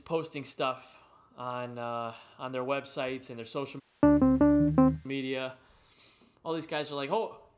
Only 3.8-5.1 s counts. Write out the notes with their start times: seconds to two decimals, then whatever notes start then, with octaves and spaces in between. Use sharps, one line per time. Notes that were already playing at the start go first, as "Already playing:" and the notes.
4.03 D2 D4
4.22 D2 C4
4.40 D2 D4
4.60 D#3
4.78 D#2 C4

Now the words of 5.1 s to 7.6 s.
media, all these guys are like, "Oh,